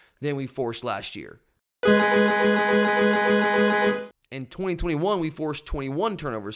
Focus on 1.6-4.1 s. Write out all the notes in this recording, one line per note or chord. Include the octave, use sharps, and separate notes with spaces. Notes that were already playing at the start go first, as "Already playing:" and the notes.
G#3 G#4 B4